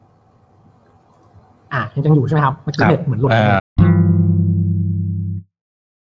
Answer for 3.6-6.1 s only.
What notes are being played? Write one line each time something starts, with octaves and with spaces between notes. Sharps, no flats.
G2 E3 F3